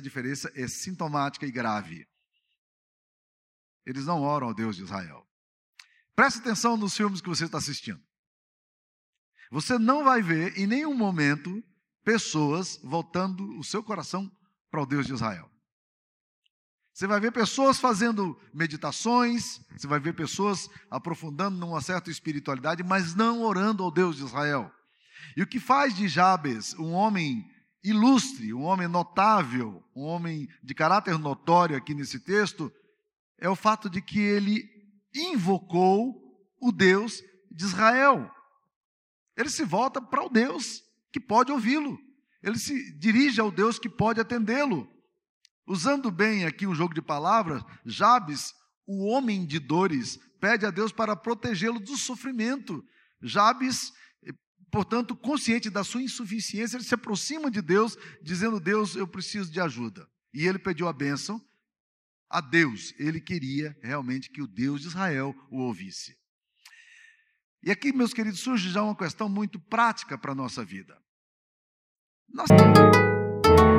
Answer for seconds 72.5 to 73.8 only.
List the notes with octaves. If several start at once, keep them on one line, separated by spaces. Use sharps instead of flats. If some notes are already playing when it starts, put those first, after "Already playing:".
Already playing: G#2 D#3 F#3 A3
A4
G#4
B4
E2 D#3 A3 A4
F#4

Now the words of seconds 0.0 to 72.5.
diferença é sintomática e grave. Eles não oram ao Deus de Israel. Preste atenção nos filmes que você está assistindo. Você não vai ver em nenhum momento pessoas voltando o seu coração para o Deus de Israel. Você vai ver pessoas fazendo meditações, você vai ver pessoas aprofundando numa certa espiritualidade, mas não orando ao Deus de Israel. E o que faz de Jabes um homem ilustre, um homem notável, um homem de caráter notório aqui nesse texto, é o fato de que ele invocou o Deus de Israel. Ele se volta para o Deus que pode ouvi-lo. Ele se dirige ao Deus que pode atendê-lo. Usando bem aqui um jogo de palavras, Jabes, o homem de dores, pede a Deus para protegê-lo do sofrimento. Jabes, portanto, consciente da sua insuficiência, ele se aproxima de Deus, dizendo: Deus, eu preciso de ajuda. E ele pediu a bênção a Deus. Ele queria realmente que o Deus de Israel o ouvisse. E aqui, meus queridos, surge já uma questão muito prática para a nossa vida. Nós